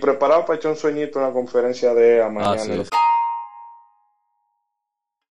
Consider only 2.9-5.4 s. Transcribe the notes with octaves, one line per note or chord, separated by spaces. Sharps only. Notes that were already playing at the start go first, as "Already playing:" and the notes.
G#5 A#5 C6 D#6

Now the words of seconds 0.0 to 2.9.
preparado para echar un sueñito en la conferencia de a mañana Ah, sí, en lo que